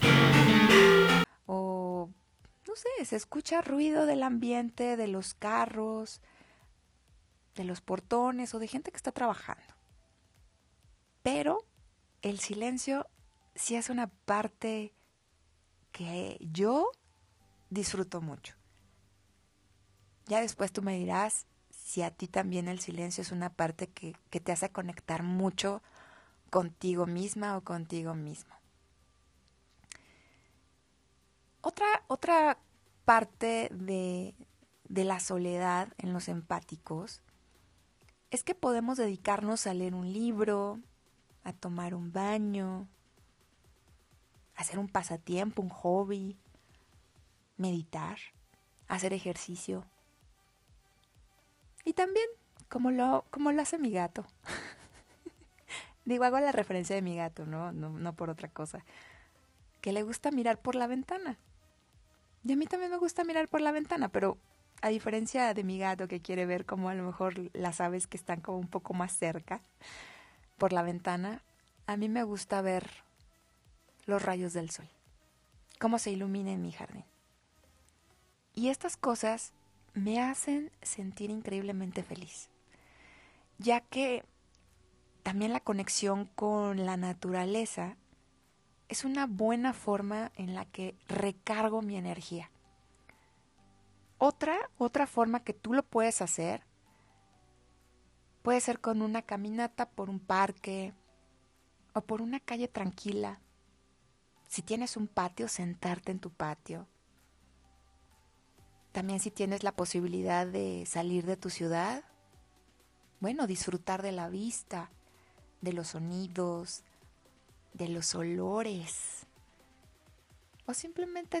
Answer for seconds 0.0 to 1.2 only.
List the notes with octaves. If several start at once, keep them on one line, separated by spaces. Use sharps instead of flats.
C#3 E3 A3 A#3 A#4
D4
G#3 A3
F3 G4 A#4 B4
C4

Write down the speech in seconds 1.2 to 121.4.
o no sé, se escucha ruido del ambiente, de los carros, de los portones o de gente que está trabajando. Pero el silencio sí es una parte que yo disfruto mucho. Ya después tú me dirás si a ti también el silencio es una parte que, que te hace conectar mucho contigo misma o contigo mismo. Otra, otra parte de, de la soledad en los empáticos es que podemos dedicarnos a leer un libro, a tomar un baño, hacer un pasatiempo, un hobby, meditar, hacer ejercicio. Y también, como lo, como lo hace mi gato. Digo, hago la referencia de mi gato, ¿no? ¿no? No por otra cosa. Que le gusta mirar por la ventana. Y a mí también me gusta mirar por la ventana, pero a diferencia de mi gato que quiere ver como a lo mejor las aves que están como un poco más cerca por la ventana, a mí me gusta ver los rayos del sol, cómo se ilumina en mi jardín. Y estas cosas me hacen sentir increíblemente feliz, ya que también la conexión con la naturaleza es una buena forma en la que recargo mi energía. Otra, otra forma que tú lo puedes hacer puede ser con una caminata por un parque o por una calle tranquila. Si tienes un patio, sentarte en tu patio. También si tienes la posibilidad de salir de tu ciudad, bueno, disfrutar de la vista, de los sonidos, de los olores o simplemente